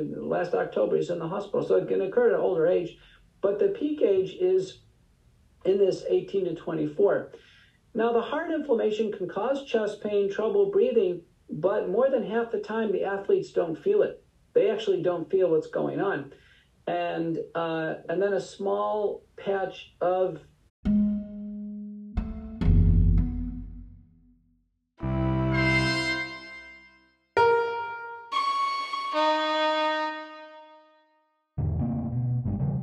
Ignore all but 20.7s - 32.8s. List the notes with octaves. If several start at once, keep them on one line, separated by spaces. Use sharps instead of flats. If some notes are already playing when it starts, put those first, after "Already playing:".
G#3
A3
F#1 E2
B3
C2 E4
C5 F5 C6
A#4
C#6
D#4
E2 G#2 D3
C#3 A3 A#3 C4
B2
G1 G2 G#3
C#3 E3 F3 G3